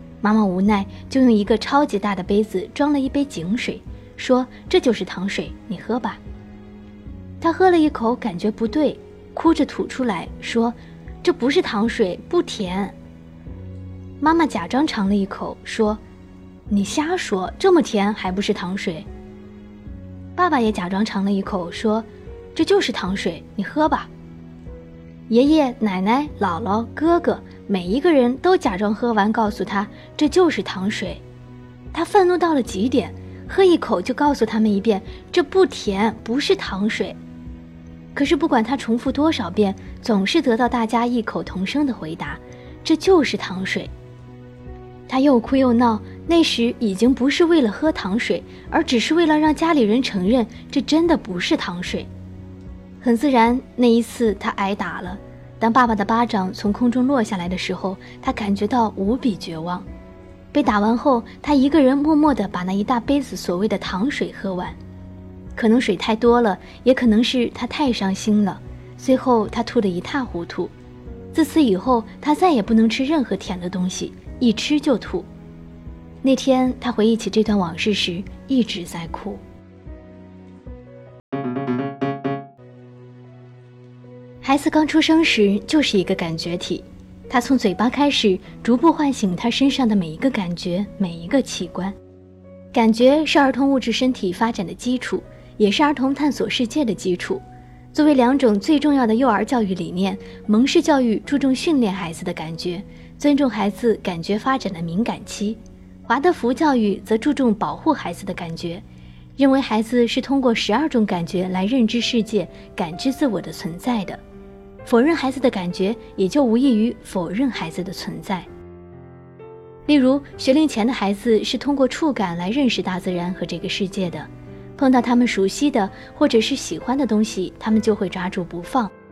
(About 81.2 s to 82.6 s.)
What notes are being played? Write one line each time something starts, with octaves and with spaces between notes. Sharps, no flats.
C#3
B2
C#3
B2
C#3
C#3
C#3